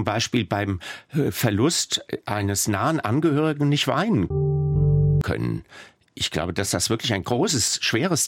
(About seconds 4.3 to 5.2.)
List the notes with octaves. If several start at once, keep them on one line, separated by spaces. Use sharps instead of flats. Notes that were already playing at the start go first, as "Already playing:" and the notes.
Already playing: E2 D3 G4
A1 G2 D3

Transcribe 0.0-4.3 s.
Beispiel beim äh, Verlust eines nahen Angehörigen nicht weinen